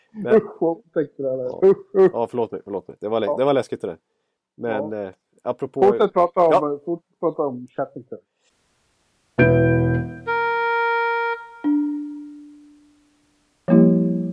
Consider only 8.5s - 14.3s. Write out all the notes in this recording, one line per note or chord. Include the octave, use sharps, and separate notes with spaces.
E1 E3 B3 E4 G6 D7
A#4
D4
F3 G3 A#3 E4 G4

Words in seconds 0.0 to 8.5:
Men. Ja, ja, förlåt mig. Förlåt mig. Det, var, ja. det var läskigt det där. Men ja. eh, apropå... Fortsätt prata om, ja. fortsätt prata om Chattington.